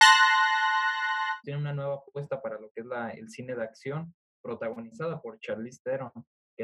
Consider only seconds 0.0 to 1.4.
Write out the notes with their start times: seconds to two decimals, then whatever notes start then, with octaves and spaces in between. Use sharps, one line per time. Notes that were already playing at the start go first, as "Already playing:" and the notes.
0.01 A5 C6 F#6 A#6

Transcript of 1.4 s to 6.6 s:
tiene una nueva apuesta para lo que es la, el cine de acción protagonizada por Charlize Theron, que